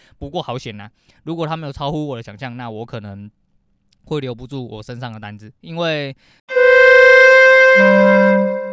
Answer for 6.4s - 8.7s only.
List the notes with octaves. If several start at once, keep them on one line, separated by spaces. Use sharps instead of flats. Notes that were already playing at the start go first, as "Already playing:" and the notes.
B4 C5
G3